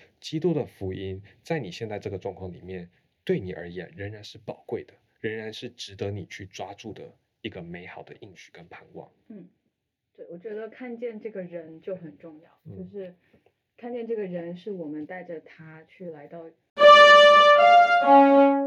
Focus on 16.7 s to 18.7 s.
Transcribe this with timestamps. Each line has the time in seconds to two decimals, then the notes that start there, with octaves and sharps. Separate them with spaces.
16.81 D5
17.57 F5
18.04 C#4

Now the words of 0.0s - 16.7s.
基督的福音在你现在这个状况里面，对你而言仍然是宝贵的，仍然是值得你去抓住的一个美好的应许跟盼望。嗯。对，我觉得看见这个人就很重要，就是看见这个人是我们带着他去来到